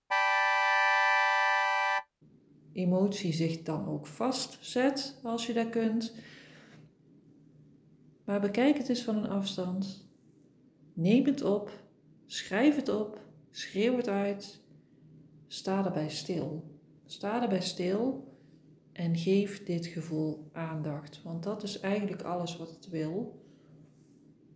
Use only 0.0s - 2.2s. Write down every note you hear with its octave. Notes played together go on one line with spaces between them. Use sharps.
D5 G5 A5 B5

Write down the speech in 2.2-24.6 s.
emotie zich dan ook vastzet, als je dat kunt. Maar bekijk het eens van een afstand. Neem het op, schrijf het op, schreeuw het uit. Sta erbij stil. Sta erbij stil en geef dit gevoel aandacht. Want dat is eigenlijk alles wat het wil.